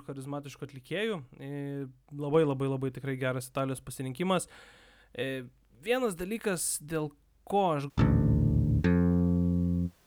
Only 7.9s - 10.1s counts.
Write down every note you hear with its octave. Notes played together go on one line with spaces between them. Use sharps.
D#1 A1 D2
F2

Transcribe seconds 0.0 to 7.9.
ir charizmatišku atlikėju. E, labai labai labai tikrai geras Italijos pasirinkimas. E, vienas dalykas, dėl ko aš